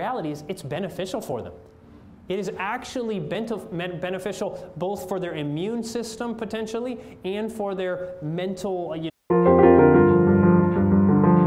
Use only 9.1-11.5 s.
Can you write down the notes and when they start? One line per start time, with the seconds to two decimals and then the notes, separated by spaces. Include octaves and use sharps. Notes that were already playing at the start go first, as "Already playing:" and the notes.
9.30 F3 F4 A#4
9.46 F2 G4 C5
9.59 G4
9.63 F2 F4 A#4
9.78 D3 F4 A#4
9.94 G2 F4 A#4
10.10 F3
10.27 G2
10.43 F3
10.60 F3
10.76 G2
10.92 G2
11.09 D3
11.24 F3